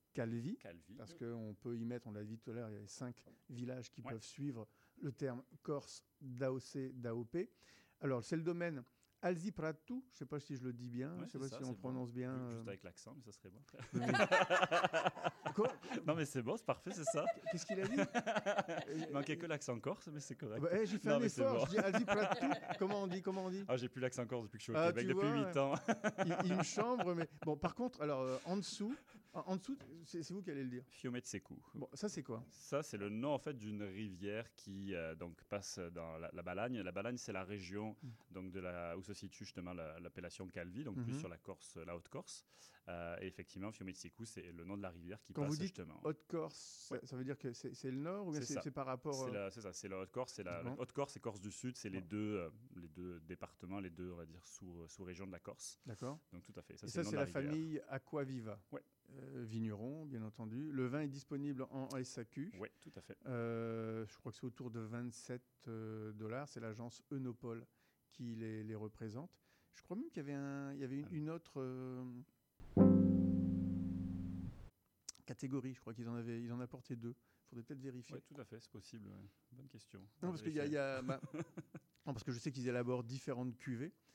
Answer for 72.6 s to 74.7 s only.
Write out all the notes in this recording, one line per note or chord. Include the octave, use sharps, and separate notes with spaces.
G2 F3 G3 C4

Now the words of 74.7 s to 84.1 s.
catégorie. Je crois qu'ils en avaient, ils en apportaient deux. Il faudrait peut-être vérifier. Oui, tout à fait, c'est possible. ouais. Bonne question. Non, parce qu'il y a, il y a- bah, non, parce que je sais qu'ils élaborent différentes cuvées,